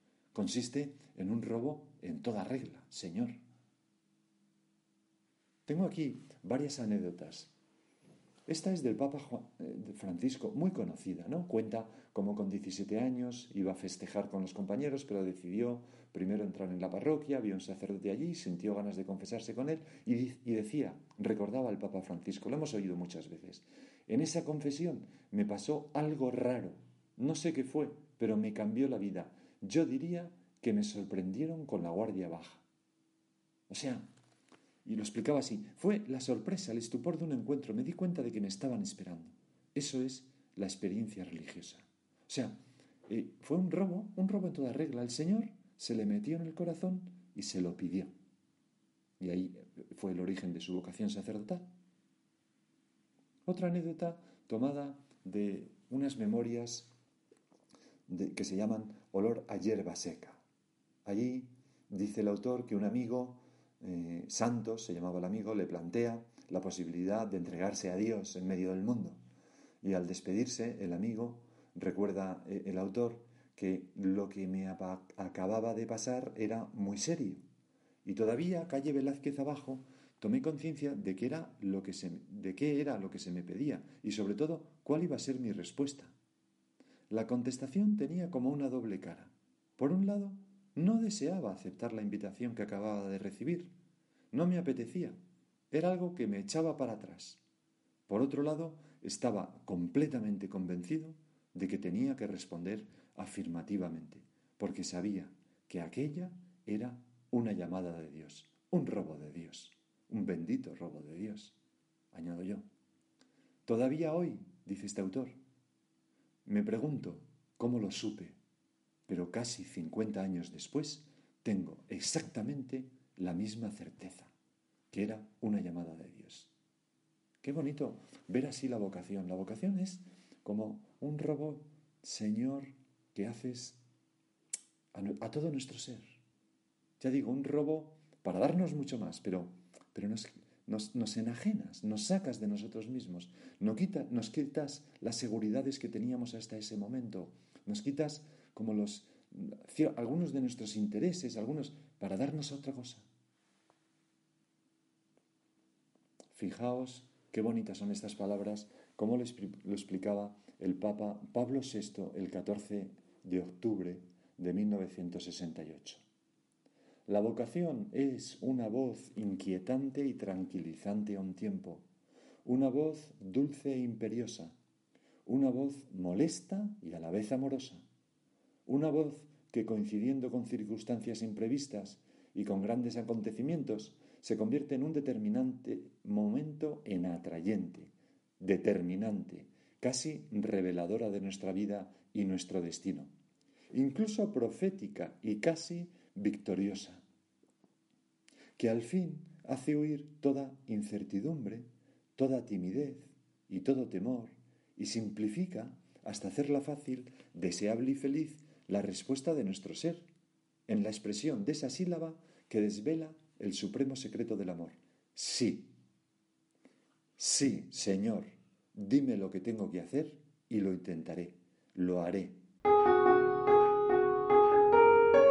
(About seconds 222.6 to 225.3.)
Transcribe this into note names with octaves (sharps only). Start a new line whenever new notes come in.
G#4
F#4
F#4
G#4
F#4
G#4
G#4
A#4
C#5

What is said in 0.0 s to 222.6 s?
Consiste en un robo en toda regla, Señor. Tengo aquí varias anécdotas esta es del Papa eh, Francisco, muy conocida, ¿no? Cuenta cómo con 17 años iba a festejar con los compañeros, pero decidió primero entrar en la parroquia, vio un sacerdote allí, sintió ganas de confesarse con él y, y decía, recordaba al Papa Francisco, lo hemos oído muchas veces, en esa confesión me pasó algo raro, no sé qué fue, pero me cambió la vida. Yo diría que me sorprendieron con la guardia baja. O sea, y lo explicaba así. Fue la sorpresa, el estupor de un encuentro. Me di cuenta de que me estaban esperando. Eso es la experiencia religiosa. O sea, eh, fue un robo, un robo en toda regla. El Señor se le metió en el corazón y se lo pidió. Y ahí fue el origen de su vocación sacerdotal. Otra anécdota tomada de unas memorias que se llaman Olor a hierba seca. Allí dice el autor que un amigo eh, Santos, se llamaba el amigo, le plantea la posibilidad de entregarse a Dios en medio del mundo. Y al despedirse, el amigo recuerda eh, el autor que lo que me acababa de pasar era muy serio. Y todavía, calle Velázquez abajo, tomé conciencia de, de qué era lo que se me pedía y sobre todo cuál iba a ser mi respuesta. La contestación tenía como una doble cara. Por un lado, no deseaba aceptar la invitación que acababa de recibir. No me apetecía. Era algo que me echaba para atrás. Por otro lado, estaba completamente convencido de que tenía que responder afirmativamente, porque sabía que aquella era una llamada de Dios, un robo de Dios, un bendito robo de Dios, añado yo. Todavía hoy, dice este autor, me pregunto cómo lo supe pero casi 50 años después tengo exactamente la misma certeza, que era una llamada de Dios. Qué bonito ver así la vocación. La vocación es como un robo, Señor, que haces a, todo nuestro ser. Ya digo, un robo para darnos mucho más, pero, pero nos, nos, enajenas, nos sacas de nosotros mismos, nos, quita, nos quitas las seguridades que teníamos hasta ese momento, nos quitas como los, algunos de nuestros intereses, algunos, para darnos otra cosa. Fijaos qué bonitas son estas palabras, como lo, explicaba el Papa Pablo VI el 14 de octubre de 1968. La vocación es una voz inquietante y tranquilizante a un tiempo, una voz dulce e imperiosa, una voz molesta y a la vez amorosa, una voz que coincidiendo con circunstancias imprevistas y con grandes acontecimientos, se convierte en un determinante momento en atrayente, determinante, casi reveladora de nuestra vida y nuestro destino, incluso profética y casi victoriosa, que al fin hace huir toda incertidumbre, toda timidez y todo temor, y simplifica hasta hacerla fácil, deseable y feliz la respuesta de nuestro ser, en la expresión de esa sílaba que desvela el supremo secreto del amor. Sí. Sí, Señor, dime lo que tengo que hacer y lo intentaré, lo haré,